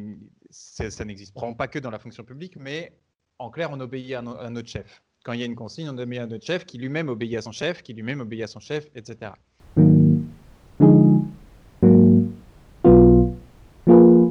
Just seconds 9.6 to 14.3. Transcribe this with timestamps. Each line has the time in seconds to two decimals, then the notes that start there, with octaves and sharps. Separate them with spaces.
9.77 G#2 D#3 F#3 A#3
10.80 D3 F3 G#3 D#4 G#4
11.83 G#2 F#3 A#3
12.85 B1 B2 F#3 B3 F4
13.87 F3 A#3 F4 G#4 B4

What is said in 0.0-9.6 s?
ça n'existe pas que dans la fonction publique, mais en clair, on obéit à, no- à notre chef. Quand il y a une consigne, on obéit à notre chef, qui lui-même obéit à son chef, qui lui-même obéit à son chef, etc.